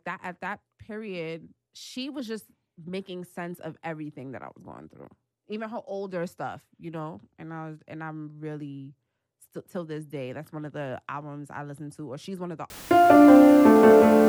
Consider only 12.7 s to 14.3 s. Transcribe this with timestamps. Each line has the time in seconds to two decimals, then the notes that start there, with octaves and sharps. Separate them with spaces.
12.91 F4
13.10 D4
13.28 C4
13.65 A3
13.83 A3
14.02 A3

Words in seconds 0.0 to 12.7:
that at that period, she was just making sense of everything that I was going through. Even her older stuff, you know? And I was and I'm really still till this day, that's one of the albums I listen to, or she's one of the